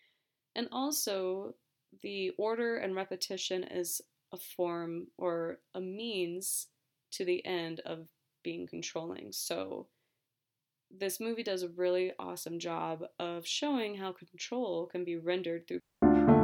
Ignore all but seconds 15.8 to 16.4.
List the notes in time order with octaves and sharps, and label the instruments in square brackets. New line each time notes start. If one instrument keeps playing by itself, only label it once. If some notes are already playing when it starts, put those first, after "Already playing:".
[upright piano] D2 [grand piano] D4 F4
[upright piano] D3 A3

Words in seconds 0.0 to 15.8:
And also, the order and repetition is a form or a means to the end of being controlling. So, this movie does a really awesome job of showing how control can be rendered through